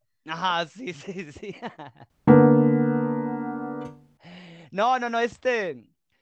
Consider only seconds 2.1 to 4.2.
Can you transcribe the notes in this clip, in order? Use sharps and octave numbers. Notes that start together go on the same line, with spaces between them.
D3 A#3 B3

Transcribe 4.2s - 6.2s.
no, no, no, este